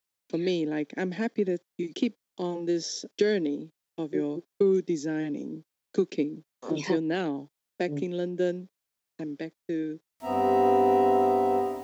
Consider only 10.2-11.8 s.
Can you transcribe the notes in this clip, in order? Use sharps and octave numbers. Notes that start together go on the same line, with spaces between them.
G2 B3 C4 E5 A#5